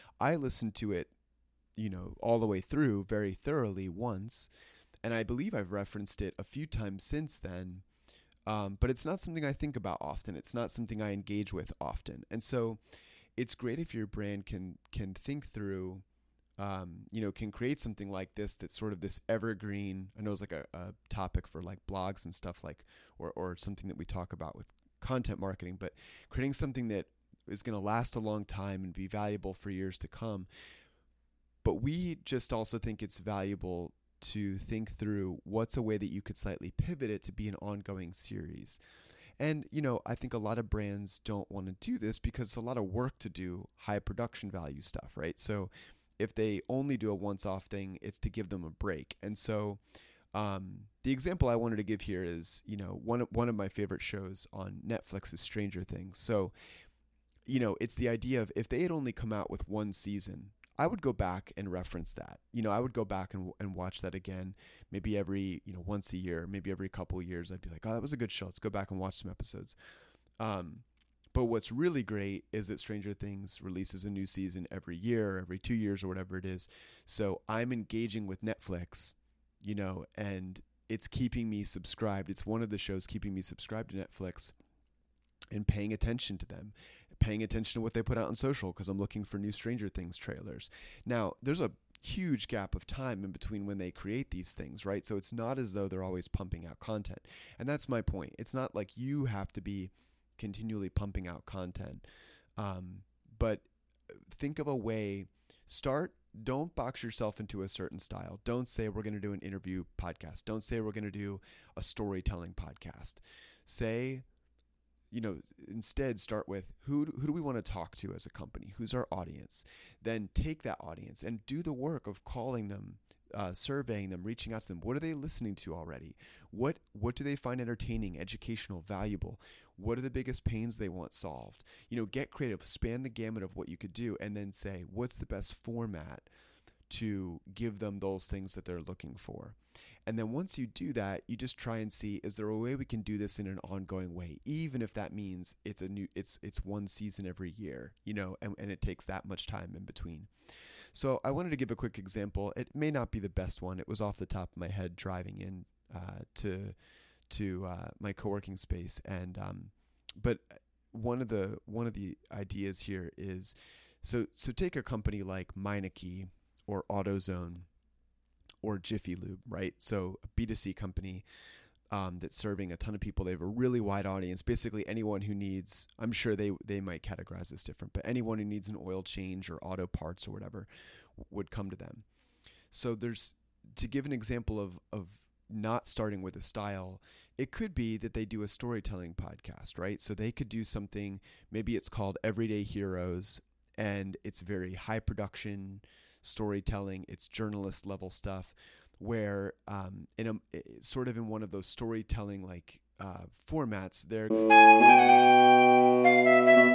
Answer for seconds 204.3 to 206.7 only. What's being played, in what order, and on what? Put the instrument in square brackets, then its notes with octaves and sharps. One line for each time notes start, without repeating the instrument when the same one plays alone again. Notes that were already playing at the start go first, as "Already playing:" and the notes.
Already playing: [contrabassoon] A2
[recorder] G#5
[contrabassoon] B2 [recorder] G#5
[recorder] G5
F#5
G5
F5
E5
E5
[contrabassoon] B2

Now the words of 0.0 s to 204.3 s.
I listened to it, you know, all the way through very thoroughly once, and I believe I've referenced it a few times since then. Um, but it's not something I think about often. It's not something I engage with often, and so it's great if your brand can can think through um, you know, can create something like this that's sort of this evergreen. I know it's like a, a topic for like blogs and stuff like, or, or something that we talk about with content marketing, but creating something that is going to last a long time and be valuable for years to come. But we just also think it's valuable to think through what's a way that you could slightly pivot it to be an ongoing series. And, you know, I think a lot of brands don't want to do this because it's a lot of work to do high production value stuff, right? So, if they only do a once off thing, it's to give them a break. And so, um, the example I wanted to give here is, you know, one one of my favorite shows on Netflix is Stranger Things. So, you know, it's the idea of if they had only come out with one season, I would go back and reference that. You know, I would go back and, and watch that again, maybe every, you know, once a year, maybe every couple years. I'd be like, oh, that was a good show. Let's go back and watch some episodes. Um, but what's really great is that Stranger Things releases a new season every year, every two years, or whatever it is. So I'm engaging with Netflix, you know, and it's keeping me subscribed. It's one of the shows keeping me subscribed to Netflix and paying attention to them, paying attention to what they put out on social because I'm looking for new Stranger Things trailers. Now, there's a huge gap of time in between when they create these things, right? So it's not as though they're always pumping out content. And that's my point. It's not like you have to be continually pumping out content. Um, but think of a way, start don't box yourself into a certain style. Don't say we're going to do an interview podcast. Don't say we're going to do a storytelling podcast. Say you know, instead start with who who do we want to talk to as a company? Who's our audience? Then take that audience and do the work of calling them, uh, surveying them, reaching out to them. What are they listening to already? What what do they find entertaining, educational, valuable? What are the biggest pains they want solved? You know, get creative, span the gamut of what you could do, and then say what's the best format to give them those things that they're looking for. And then once you do that, you just try and see is there a way we can do this in an ongoing way, even if that means it's a new it's it's one season every year, you know, and, and it takes that much time in between. So I wanted to give a quick example. It may not be the best one. It was off the top of my head driving in uh, to to uh, my co-working space, and um, but one of the one of the ideas here is so so take a company like Meineke or AutoZone or Jiffy Lube, right? So a B2C company um, that's serving a ton of people. They have a really wide audience. Basically, anyone who needs, I'm sure they they might categorize this different, but anyone who needs an oil change or auto parts or whatever would come to them. So there's to give an example of of not starting with a style, it could be that they do a storytelling podcast, right? So they could do something, maybe it's called Everyday Heroes, and it's very high production storytelling, it's journalist level stuff, where um, in a sort of in one of those storytelling like uh, formats, they're